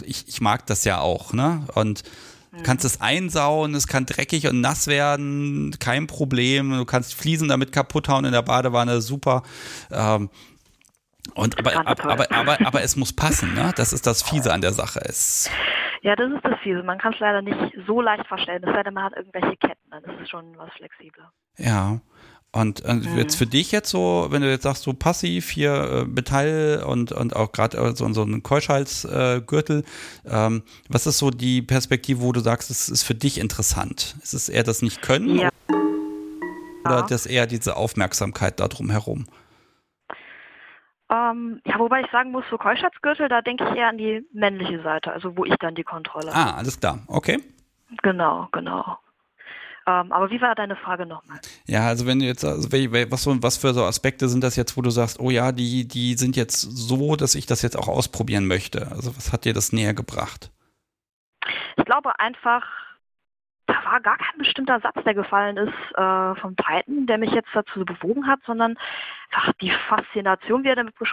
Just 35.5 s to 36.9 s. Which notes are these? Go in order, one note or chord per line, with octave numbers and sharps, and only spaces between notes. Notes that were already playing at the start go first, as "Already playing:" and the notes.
D#4 G#4
F4